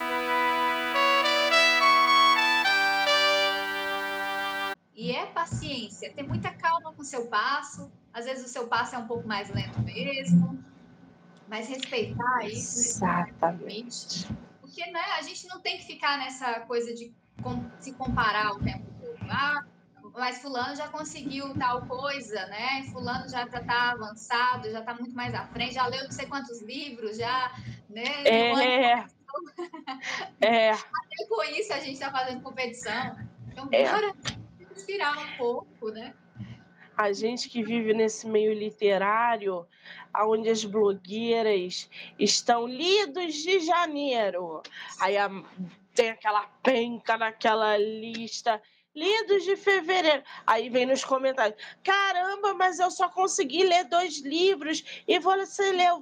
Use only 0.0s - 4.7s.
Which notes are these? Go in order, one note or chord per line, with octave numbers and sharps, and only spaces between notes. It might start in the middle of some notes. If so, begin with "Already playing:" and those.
Already playing: B3 E4
B4
C#5
D5
E5
C#6
C#6
A5
G3 D4 G4 G5
D5